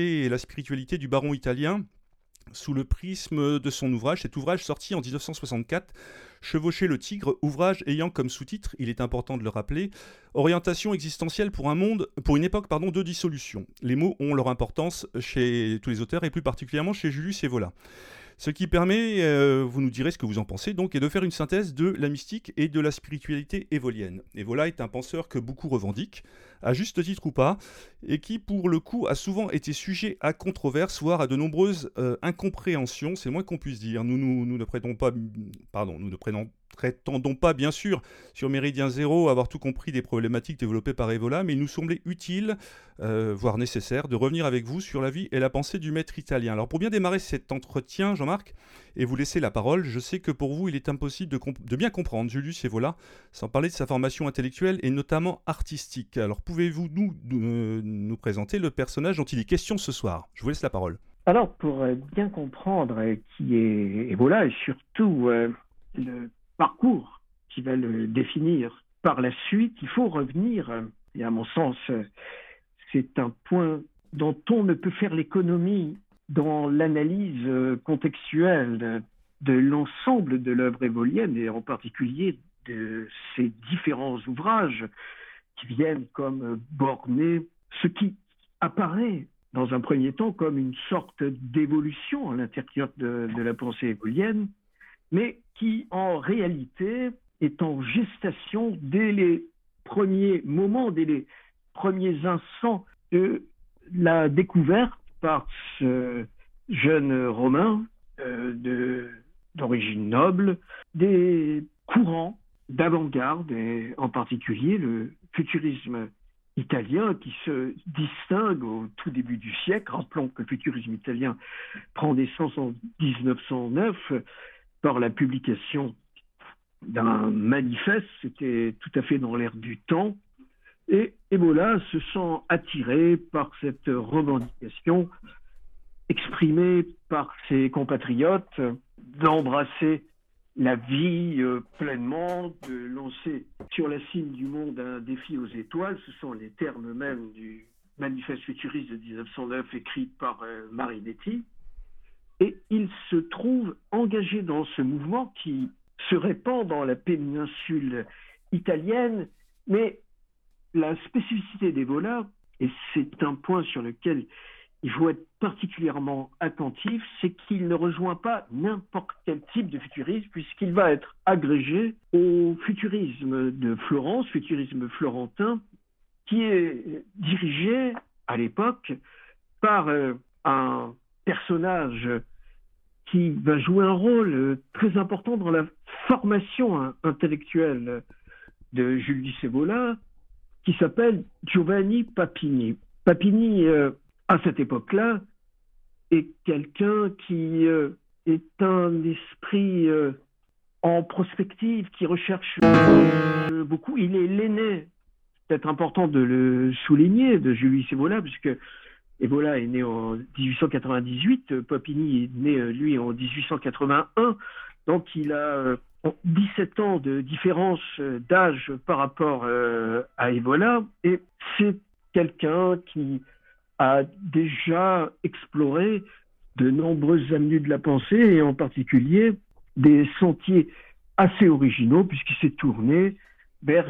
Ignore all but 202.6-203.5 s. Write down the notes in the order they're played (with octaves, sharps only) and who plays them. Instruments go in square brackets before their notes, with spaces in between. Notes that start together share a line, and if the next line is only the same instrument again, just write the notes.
[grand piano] A2 [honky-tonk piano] E3
[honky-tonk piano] D#3
[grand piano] G#3 C#4 E4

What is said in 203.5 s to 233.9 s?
beaucoup. Il est l'aîné, peut-être important de le souligner, de Jules Evola, puisque Ebola est né en 1898, Papini est né, euh, lui, en 1881. Donc, il a 17 euh, ans de différence euh, d'âge par rapport à Ebola. Et c'est quelqu'un qui a déjà exploré de nombreuses avenues de la pensée et en particulier des sentiers assez originaux puisqu'il s'est tourné vers